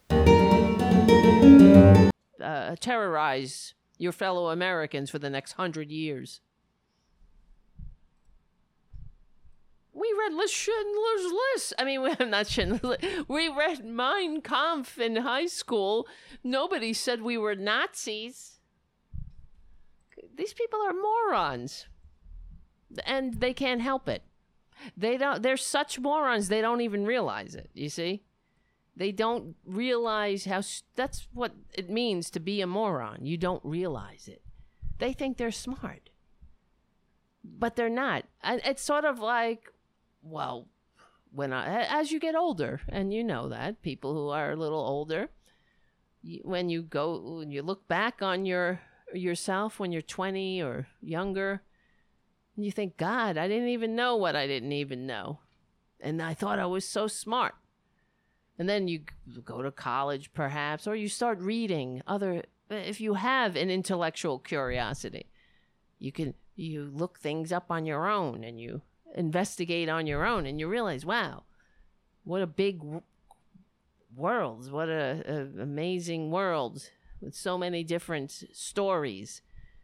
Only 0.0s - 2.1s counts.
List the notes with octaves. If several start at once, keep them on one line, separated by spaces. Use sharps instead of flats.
D#2
A#4
G3
A3
B3
A3
A#4
A3
C#4
G3
G2
A4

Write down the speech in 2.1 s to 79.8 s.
uh, terrorize your fellow Americans for the next hundred years. We read Schindler's List. I mean, we're not Schindler's We read Mein Kampf in high school. Nobody said we were Nazis. These people are morons. And they can't help it. They don't they're such morons they don't even realize it, you see? They don't realize how that's what it means to be a moron. You don't realize it. They think they're smart. But they're not. It's sort of like well, when I as you get older, and you know that people who are a little older, when you go when you look back on your yourself when you're 20 or younger, you think, God, I didn't even know what I didn't even know, and I thought I was so smart. And then you go to college, perhaps, or you start reading other. Uh, if you have an intellectual curiosity, you can you look things up on your own, and you investigate on your own and you realize, wow, what a big world, what a, a amazing world with so many different stories.